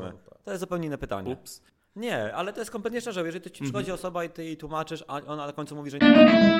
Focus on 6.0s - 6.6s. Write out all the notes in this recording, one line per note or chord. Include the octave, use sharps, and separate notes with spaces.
A#3 D4
A#3 D#4
A3 E4
G#3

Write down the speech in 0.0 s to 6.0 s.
no, tak. To jest zupełnie inne pytanie. Ups. Nie, ale to jest kompletnie szczerze. Jeżeli to ci przychodzi osoba i ty jej tłumaczysz, a ona na końcu mówi, że